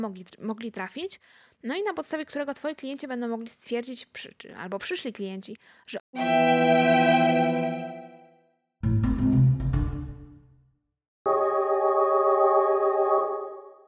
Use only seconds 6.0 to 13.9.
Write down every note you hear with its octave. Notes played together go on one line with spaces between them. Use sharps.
E3 F3 B3 E5 G5
A2
C4
C#2
C3
D3
D3
G4 G#4 C#5 D#5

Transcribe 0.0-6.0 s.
mogli, mogli trafić, no i na podstawie którego twoi klienci będą mogli stwierdzić, przy, albo przyszli klienci, że